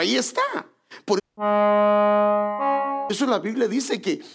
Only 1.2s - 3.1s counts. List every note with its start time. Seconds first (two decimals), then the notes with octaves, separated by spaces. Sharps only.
1.40 G#3
2.59 C#4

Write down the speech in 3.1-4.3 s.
eso la Biblia dice que